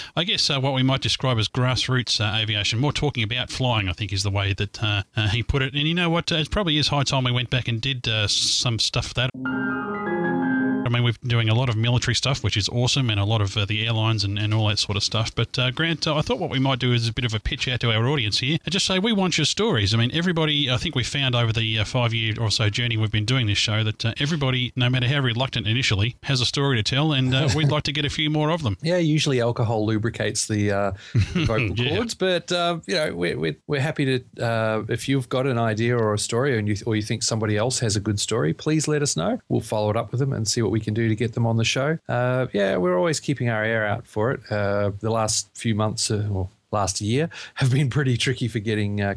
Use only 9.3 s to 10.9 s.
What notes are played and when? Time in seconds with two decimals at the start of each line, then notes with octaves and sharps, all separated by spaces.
9.34 C3
9.45 F6
9.52 G#3 G6
9.70 G#3 D#6
9.82 D6
9.88 G#3
9.94 B6
10.06 F3 G#6
10.24 C3 G#6
10.42 C3 G6
10.60 G#3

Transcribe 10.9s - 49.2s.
I mean, we've been doing a lot of military stuff, which is awesome, and a lot of the airlines and, and all that sort of stuff. But Grant, I thought what we might do is a bit of a pitch out to our audience here and just say we want your stories. I mean, everybody, I think we found over the uh, five year or so journey we've been doing this show that uh, everybody, no matter how reluctant initially, has a story to tell, and uh, we'd like to get a few more of them. Yeah, usually alcohol lubricates the, uh, vocal yeah. cords, but uh, you know we're, we're, we're happy to uh, if you've got an idea or a story, and you or you think somebody else has a good story, please let us know. We'll follow it up with them and see what we can do to get them on the show. yeah, we're always keeping our ear out for it. the last few months, eh, or last year have been pretty tricky for getting uh,